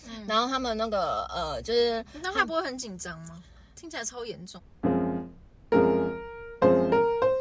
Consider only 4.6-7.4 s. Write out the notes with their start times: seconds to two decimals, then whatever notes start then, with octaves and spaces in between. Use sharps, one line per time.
4.83 F#2 F3 G#3 C4
5.72 F#2 F3 G#3 C4 A#4
6.62 F#2 F3 G#3 C4 C5
6.92 A#4
7.22 C5